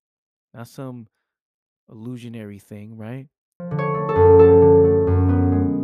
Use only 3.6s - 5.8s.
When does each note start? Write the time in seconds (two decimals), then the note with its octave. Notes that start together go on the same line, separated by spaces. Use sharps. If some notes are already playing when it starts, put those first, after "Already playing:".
Already playing: F3
3.71 D3
3.79 C#5
3.94 A3
4.09 A4
4.16 F#2
4.39 F3 A4
4.62 D3
4.84 A3
5.07 F#2
5.29 B3
5.52 G#3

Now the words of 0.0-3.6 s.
not some illusionary thing, right?